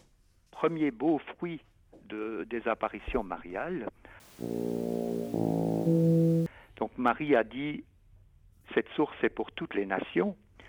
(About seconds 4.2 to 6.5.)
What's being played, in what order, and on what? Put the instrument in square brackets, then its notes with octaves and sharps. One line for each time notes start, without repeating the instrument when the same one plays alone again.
[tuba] A#1
A1
E3